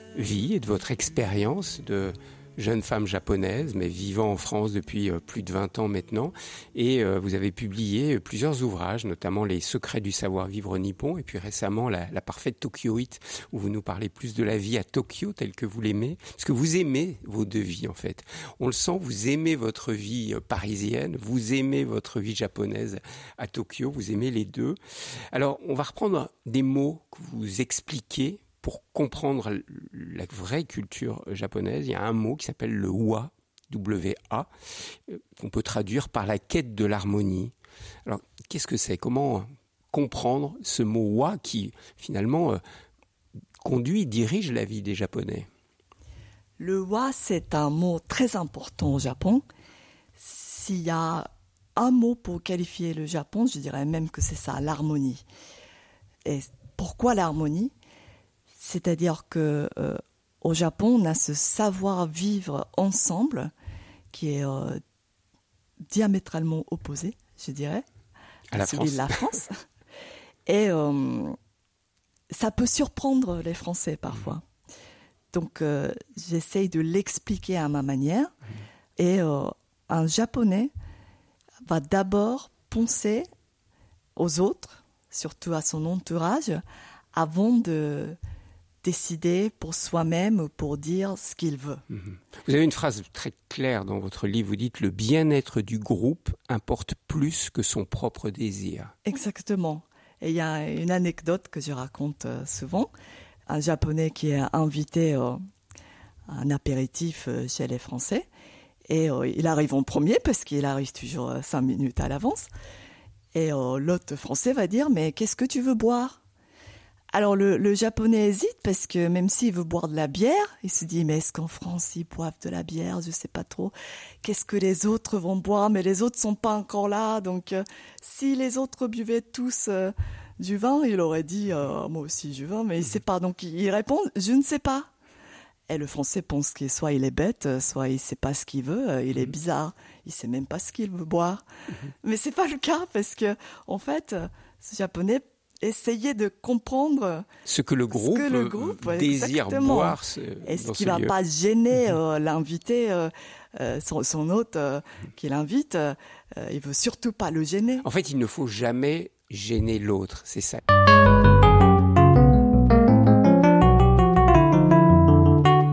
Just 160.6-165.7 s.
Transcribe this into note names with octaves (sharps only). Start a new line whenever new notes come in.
G2 D5
G#3 C#5
G1 B4
G1 B4
F#2 G#4
F#2 G4
F#2
C#3 F4
B1 B3
G#3
B1
G#3 A#3
A2 C4
G#3 C4
F3 C#4
F3 D4
B1 F#4
B1 G4
F3 F#4
B1 F#4
F4
D3 E4
F3 D#4
D3 E4
F2
D3
D3
D3 F#4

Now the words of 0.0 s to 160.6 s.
vie et de votre expérience de jeune femme japonaise, mais vivant en France depuis euh, plus de 20 ans maintenant. Et euh, vous avez publié plusieurs ouvrages, notamment Les secrets du savoir-vivre nippon, et puis récemment La, la parfaite Tokyoïte, où vous nous parlez plus de la vie à Tokyo telle que vous l'aimez. Parce que vous aimez vos deux vies, en fait. On le sent, vous aimez votre vie euh, parisienne, vous aimez votre vie japonaise à Tokyo, vous aimez les deux. Alors, on va reprendre des mots que vous expliquez pour comprendre la vraie culture japonaise, il y a un mot qui s'appelle le wa, W-A, euh, qu'on peut traduire par la quête de l'harmonie. Alors, qu'est-ce que c'est? Comment comprendre ce mot wa qui, finalement, euh, conduit, dirige la vie des Japonais? Le wa, c'est un mot très important au Japon. S'il y a un mot pour qualifier le Japon, je dirais même que c'est ça, l'harmonie. Et pourquoi l'harmonie? C'est-à-dire que euh, au Japon, on a ce savoir-vivre ensemble qui est euh, diamétralement opposé, je dirais, à, celui de la France. Et euh, ça peut surprendre les Français parfois. Donc j'essaye de l'expliquer à ma manière. Et un Japonais va d'abord penser aux autres, surtout à son entourage, avant de décider pour soi-même, pour dire ce qu'il veut. Mhm. Vous avez une phrase très claire dans votre livre, vous dites le bien-être du groupe importe plus que son propre désir. Exactement. Et il y a une anecdote que je raconte euh, souvent. Un Japonais qui est invité à un apéritif euh, chez les Français. Et euh, il arrive en premier parce qu'il arrive toujours cinq minutes à l'avance. Et l'autre Français va dire, mais qu'est-ce que tu veux boire? Alors le, japonais hésite parce que même s'il veut boire de la bière, il se dit mais est-ce qu'en France ils boivent de la bière? Je sais pas trop. Qu'est-ce que les autres vont boire? Mais les autres sont pas encore là, donc euh, si les autres buvaient tous euh, du vin, il aurait dit euh, moi aussi du vin, mais il sait pas. Donc il répond je ne sais pas. Et le français pense que soit il est bête, soit il sait pas ce qu'il veut, il est mhm. bizarre, il sait même pas ce qu'il veut boire. Mhm. Mais c'est pas le cas parce que en fait, ce japonais essayer de comprendre ce que le groupe, le groupe désire boire. Est-ce qu'il va pas gêner mhm. euh, l'invité, euh, euh, son, son, hôte qui l'invite Il veut surtout pas le gêner. En fait, il ne faut jamais gêner l'autre, c'est ça.